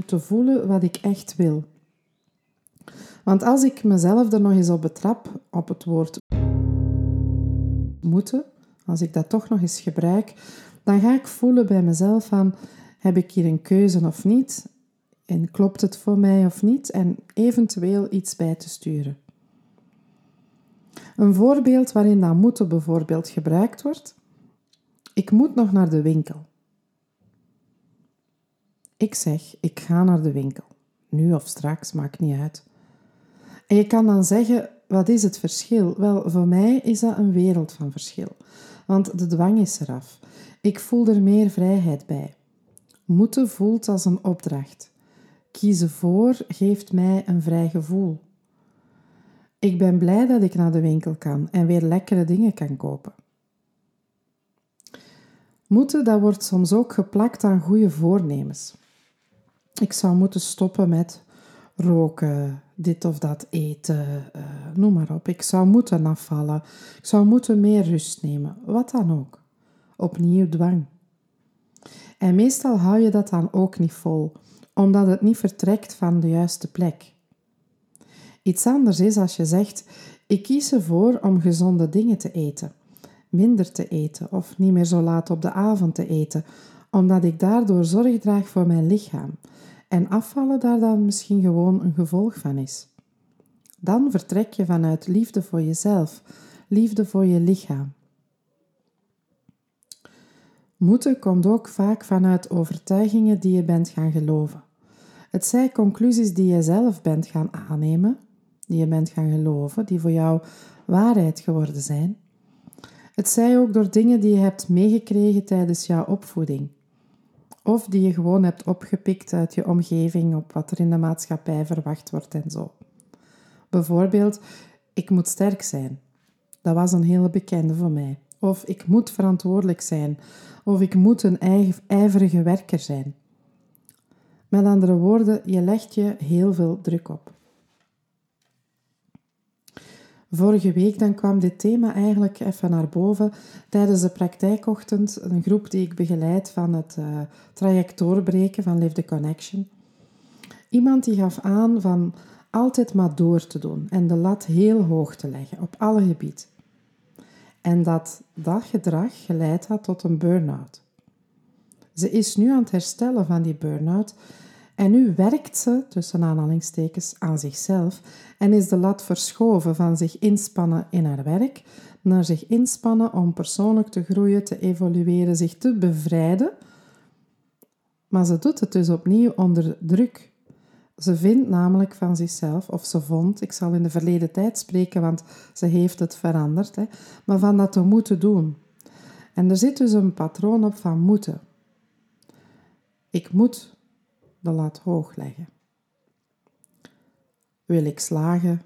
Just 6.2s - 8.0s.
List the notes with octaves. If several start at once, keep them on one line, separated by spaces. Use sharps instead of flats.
C#2 G#2 C3